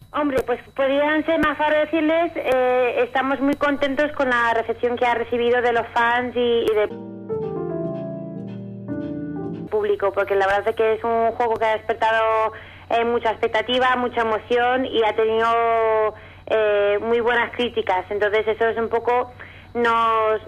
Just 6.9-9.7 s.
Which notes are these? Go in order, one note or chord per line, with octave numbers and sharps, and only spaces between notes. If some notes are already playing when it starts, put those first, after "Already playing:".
Already playing: A2 G3 A#3 A#4
E2 D3 A3 A4
G4
F4
E4
C#3 E3 G3
A#2 G3 A#3
E2 C#3 E3 A3 D4
G4
A2 F3 A3 F4